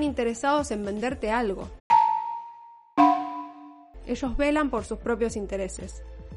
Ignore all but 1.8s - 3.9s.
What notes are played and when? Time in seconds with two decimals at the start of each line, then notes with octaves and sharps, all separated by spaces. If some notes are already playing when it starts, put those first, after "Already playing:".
1.90 A5 A#5
2.98 D4 F5 F#5 B5